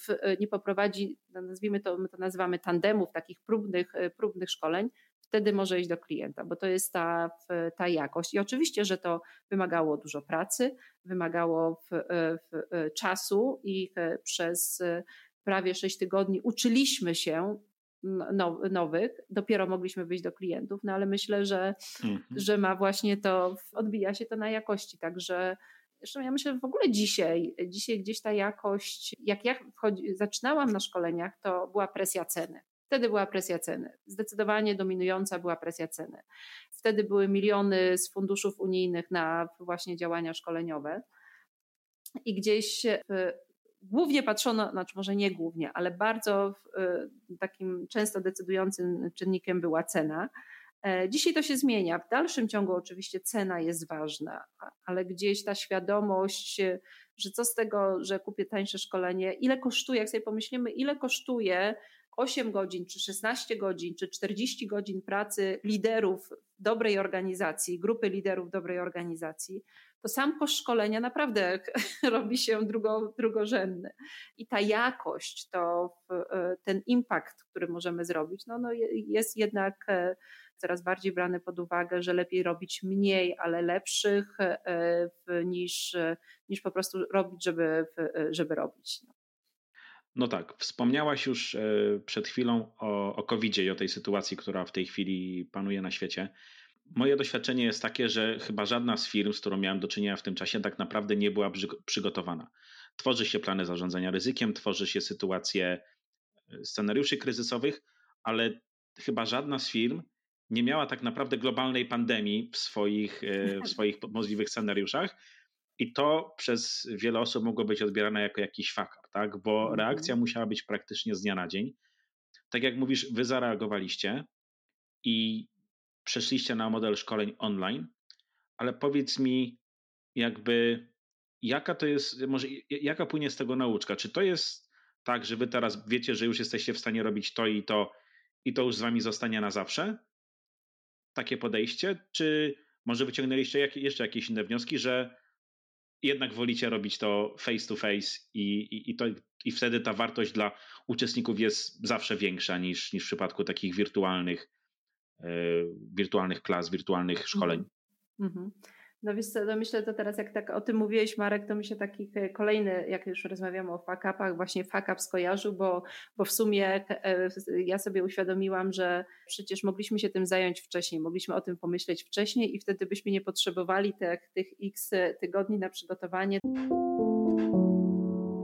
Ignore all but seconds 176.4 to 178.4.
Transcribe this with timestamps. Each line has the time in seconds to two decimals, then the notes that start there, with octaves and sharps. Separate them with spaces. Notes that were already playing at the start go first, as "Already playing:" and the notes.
176.44 C4
176.71 F4
176.99 A3
177.26 E4
177.53 F#3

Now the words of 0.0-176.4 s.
nie poprowadzi, nazwijmy to, my to nazywamy tandemów, takich próbnych, próbnych szkoleń, wtedy może iść do klienta, bo to jest ta, ta jakość. I oczywiście, że to wymagało dużo pracy, wymagało w, w, czasu i przez prawie 6 tygodni uczyliśmy się nowych, dopiero mogliśmy wyjść do klientów, no ale myślę, że, mhm. że ma właśnie to, odbija się to na jakości, także Zresztą ja myślę, że w ogóle dzisiaj, dzisiaj gdzieś ta jakość, jak ja wchodzi, zaczynałam na szkoleniach, to była presja ceny. Wtedy była presja ceny. Zdecydowanie dominująca była presja ceny. Wtedy były miliony z funduszów unijnych na właśnie działania szkoleniowe. I gdzieś głównie patrzono, znaczy może nie głównie, ale bardzo y, takim często decydującym czynnikiem była cena. E, dzisiaj to się zmienia. W dalszym ciągu oczywiście cena jest ważna, ale gdzieś ta świadomość, że co z tego, że kupię tańsze szkolenie, ile kosztuje, jak sobie pomyślimy, ile kosztuje 8 godzin, czy 16 godzin, czy 40 godzin pracy liderów dobrej organizacji, grupy liderów dobrej organizacji, to sam koszt szkolenia naprawdę robi się drugo, drugorzędny. I ta jakość, to e, ten impact, który możemy zrobić, no, no jest jednak e, coraz bardziej brany pod uwagę, że lepiej robić mniej, ale lepszych e, niż, niż po prostu robić, żeby, żeby robić. No. No tak, wspomniałaś już przed chwilą o, o COVID-zie i o tej sytuacji, która w tej chwili panuje na świecie. Moje doświadczenie jest takie, że chyba żadna z firm, z którą miałem do czynienia w tym czasie, tak naprawdę nie była przygotowana. Tworzy się plany zarządzania ryzykiem, tworzy się sytuacje e, scenariuszy kryzysowych, ale chyba żadna z firm nie miała tak naprawdę globalnej pandemii w swoich, e, w swoich możliwych scenariuszach. I to przez wiele osób mogło być odbierane jako jakiś fuck tak? bo mhm. reakcja musiała być praktycznie z dnia na dzień. Tak jak mówisz, wy zareagowaliście i przeszliście na model szkoleń online, ale powiedz mi, jakby, jaka to jest, może jaka płynie z tego nauczka? Czy to jest tak, że wy teraz wiecie, że już jesteście w stanie robić to i to, i to już z wami zostanie na zawsze? Takie podejście? Czy może wyciągnęliście jeszcze jakieś inne wnioski, że jednak wolicie robić to face to face i, i, to, i wtedy ta wartość dla uczestników jest zawsze większa niż, niż w przypadku takich wirtualnych E, wirtualnych klas, wirtualnych szkoleń. Mhm. No wiesz co, no myślę, to teraz jak tak o tym mówiłeś Marek, to mi się taki kolejny, jak już rozmawiamy o fuck-upach, właśnie fuck-up skojarzył, bo, bo w sumie e, ja sobie uświadomiłam, że przecież mogliśmy się tym zająć wcześniej, mogliśmy o tym pomyśleć wcześniej i wtedy byśmy nie potrzebowali tych, tych x tygodni na przygotowanie,